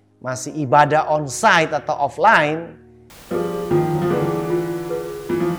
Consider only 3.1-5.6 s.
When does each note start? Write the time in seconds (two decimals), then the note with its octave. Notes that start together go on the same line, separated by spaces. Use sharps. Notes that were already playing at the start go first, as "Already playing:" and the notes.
3.31 F3 G3 G#4 B4
3.70 D#3 F3 F4
3.94 F#3
4.02 F3
4.10 D3 E3 G#4 B4
4.50 F4
4.89 G#4 B4
5.29 E3 F4
5.40 F3